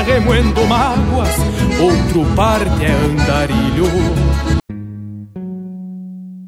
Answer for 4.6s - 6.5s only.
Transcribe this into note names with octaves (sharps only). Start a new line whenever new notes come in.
G#2
F#3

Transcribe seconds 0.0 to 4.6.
remoendo mágoas, outro parte é andarilho.